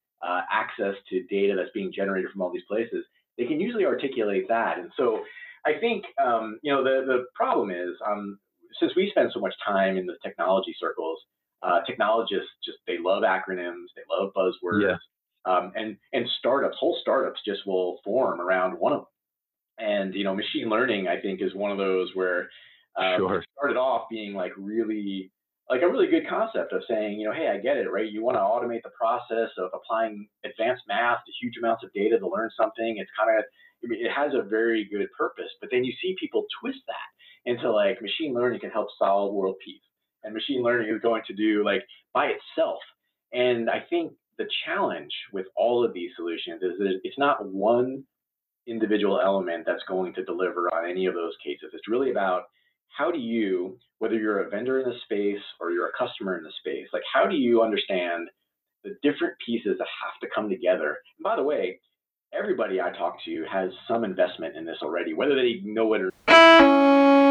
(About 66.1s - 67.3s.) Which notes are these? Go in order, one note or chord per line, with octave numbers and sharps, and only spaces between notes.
E4
C#4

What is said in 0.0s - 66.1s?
uh, access to data that's being generated from all these places? They can usually articulate that. And so I think, um, you know, the, the problem is um, since we spend so much time in the technology circles, uh, technologists just they love acronyms, they love buzzwords, yeah. um, and and startups, whole startups just will form around one of them. And you know, machine learning, I think, is one of those where um, sure. it started off being like really like a really good concept of saying, you know, hey, I get it, right? You want to automate the process of applying advanced math to huge amounts of data to learn something. It's kind of I mean, it has a very good purpose, but then you see people twist that into like machine learning can help solve world peace and machine learning is going to do like by itself. And I think the challenge with all of these solutions is that it's not one individual element that's going to deliver on any of those cases. It's really about how do you, whether you're a vendor in the space or you're a customer in the space, like how do you understand the different pieces that have to come together? And by the way, everybody I talk to has some investment in this already, whether they know it or